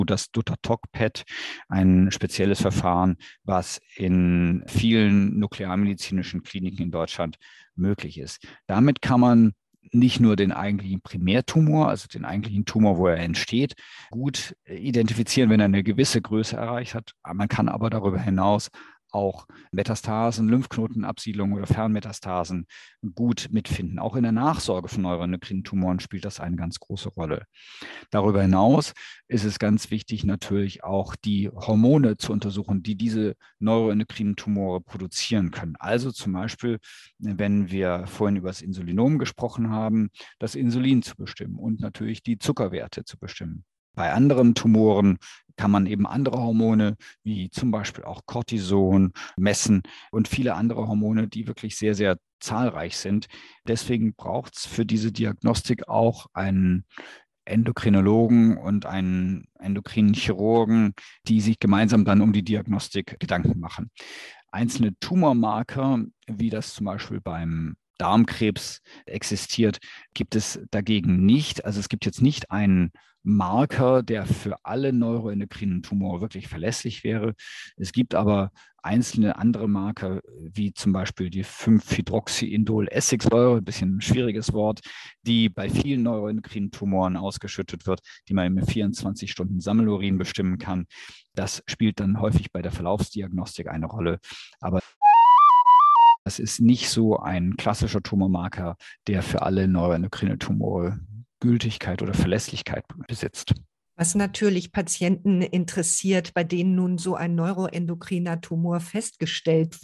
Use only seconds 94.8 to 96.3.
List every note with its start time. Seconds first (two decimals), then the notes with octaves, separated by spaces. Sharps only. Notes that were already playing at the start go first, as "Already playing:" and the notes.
95.03 G#5
95.14 A#5
95.25 B5
95.38 D6
95.50 B5
95.65 B5
95.80 D6
95.96 A#5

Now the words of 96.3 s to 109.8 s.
es ist nicht so ein klassischer Tumormarker, der für alle neuroendokrine Tumore Gültigkeit oder Verlässlichkeit besitzt. Was natürlich Patienten interessiert, bei denen nun so ein neuroendokriner Tumor festgestellt